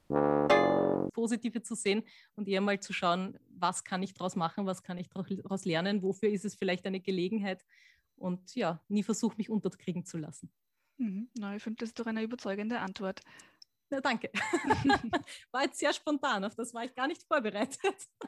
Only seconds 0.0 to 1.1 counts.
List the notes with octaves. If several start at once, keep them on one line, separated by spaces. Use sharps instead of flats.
D2
F#1 F4 G#4 D5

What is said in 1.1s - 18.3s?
Positive zu sehen und eher mal zu schauen, was kann ich daraus machen, was kann ich daraus lernen, wofür ist es vielleicht eine Gelegenheit und ja, nie versuche mich unterkriegen zu lassen. Mhm. Na, ich finde das doch eine überzeugende Antwort. Ja, danke. war jetzt sehr spontan, auf das war ich gar nicht vorbereitet.